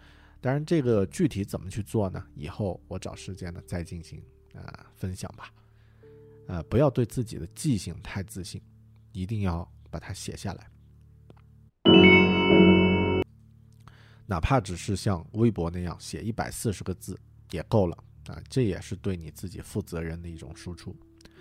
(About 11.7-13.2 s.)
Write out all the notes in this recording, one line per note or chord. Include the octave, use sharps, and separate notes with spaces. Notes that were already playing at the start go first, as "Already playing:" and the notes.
F#1 F#2 F#3 E4 F#7
E7
C#7
E7
F#1 F#2 F#3 E4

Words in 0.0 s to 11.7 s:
当然，这个具体怎么去做呢？以后我找时间呢再进行啊分享吧。呃，不要对自己的记性太自信，一定要把它写下来。